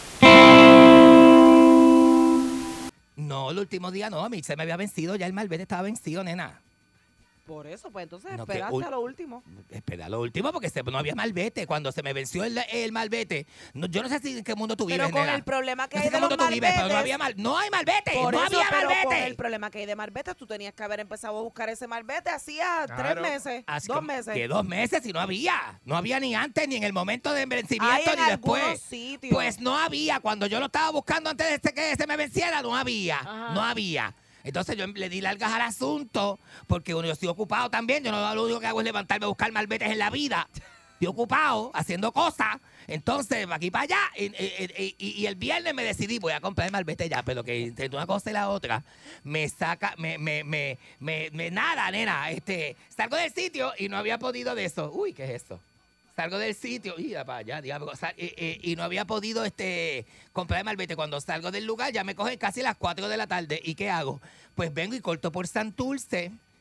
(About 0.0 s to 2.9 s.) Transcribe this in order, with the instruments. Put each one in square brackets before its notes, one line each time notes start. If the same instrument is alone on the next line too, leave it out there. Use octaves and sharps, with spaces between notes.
[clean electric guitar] C4 E4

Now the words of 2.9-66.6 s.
no, el último día no, a mí se me había vencido, ya el malvete estaba vencido, nena. Por eso, pues entonces No, que esperaste a lo último. Espera, lo último porque se- no había malvete. Cuando se me venció el, el malvete, no- yo no sé si en qué mundo tú vives, Pero con nena. el problema que No hay sé de qué los mundo tú vives, pero no malbetes- había mal, no hay malvete, Por no eso, había pero con el problema que hay de malvete, tú tenías que haber empezado a buscar ese malvete hacía Claro. tres meses, Así dos que- meses. Que dos meses y no había. No había ni antes, ni en el momento de vencimiento, en ni después. sitios. Pues no había. Cuando yo lo estaba buscando antes de que se me venciera, no había. Ajá. No había. Entonces yo le di largas al asunto, porque uno, yo estoy ocupado también. Yo no lo único que hago es levantarme a buscar malbetes en la vida. Estoy ocupado haciendo cosas. Entonces, de aquí para allá. Y, el viernes me decidí, voy a comprar malvete ya, pero que entre una cosa y la otra me saca, me, me, me, me, me- nada, nena. Este, salgo del sitio y no había podido de eso. Uy, ¿qué es eso? Salgo del sitio, y para allá, diablo, sal- eh, eh, y no había podido este comprar malvete. Cuando salgo del lugar ya me cogen casi las 4 de la tarde. ¿Y qué hago? Pues vengo y corto por Santurce,